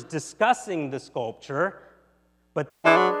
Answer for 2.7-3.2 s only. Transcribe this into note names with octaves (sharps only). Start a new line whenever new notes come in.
E3 G#3 D4 G#4 B4
F#3